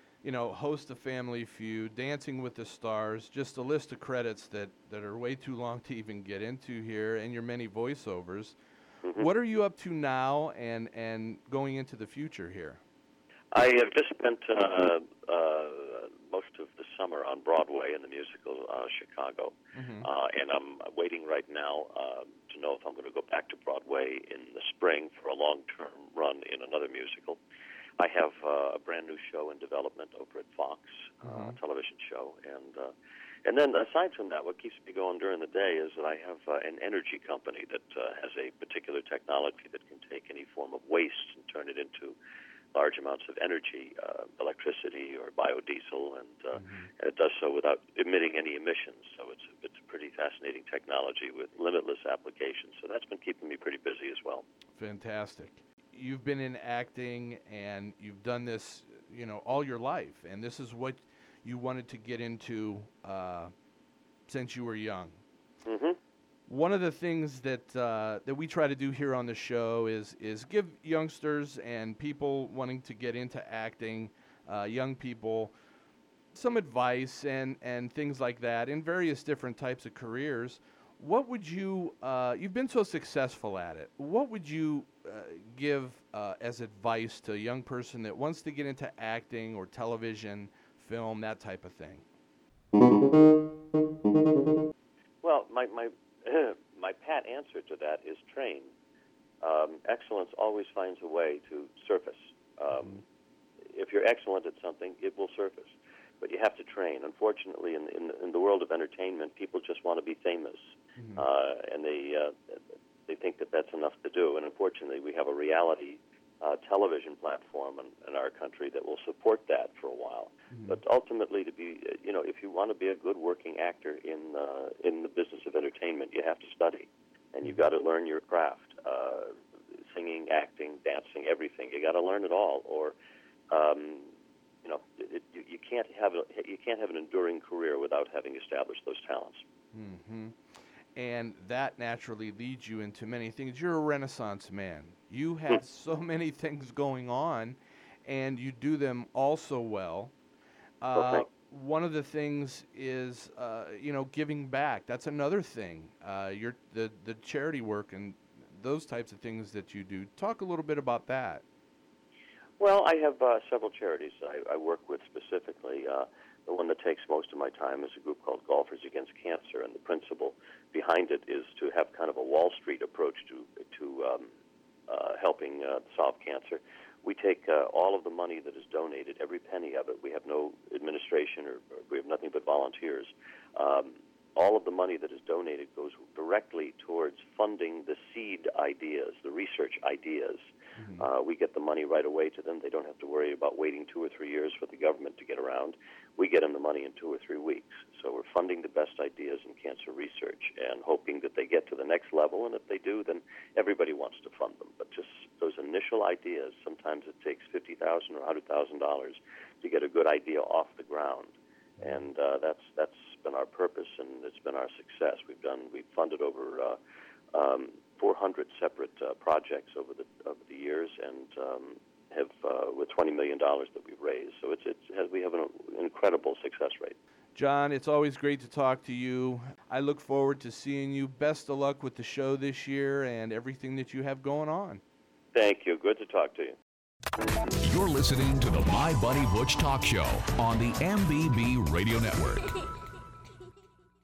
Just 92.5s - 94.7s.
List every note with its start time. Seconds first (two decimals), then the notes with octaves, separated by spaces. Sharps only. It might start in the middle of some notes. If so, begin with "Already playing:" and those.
92.73 G#2
92.80 B2
92.91 G#2
93.01 C#3
93.12 D#3
93.73 D#3
94.04 G#2
94.14 D#3
94.25 D#3
94.35 C#3
94.46 D#3
94.56 D#3